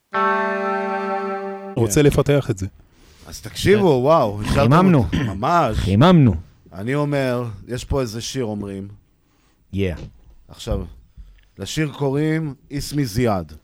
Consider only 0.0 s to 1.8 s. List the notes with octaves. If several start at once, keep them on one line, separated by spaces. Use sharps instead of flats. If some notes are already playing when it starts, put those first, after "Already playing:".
G3 A3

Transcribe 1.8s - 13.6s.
רוצה לפתח את זה. אז תקשיבו, וואו. חיממנו. ממש. חיממנו. אני אומר, יש פה איזה שיר אומרים. יא. עכשיו, לשיר קוראים اسمي זיאד.